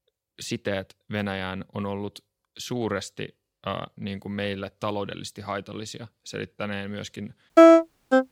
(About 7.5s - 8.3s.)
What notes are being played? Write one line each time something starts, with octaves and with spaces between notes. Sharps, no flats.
E4
C4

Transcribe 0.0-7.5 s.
siteet Venäjään on ollut suuresti äh, niin kuin meille taloudellisesti haitallisia. Selittäneen myöskin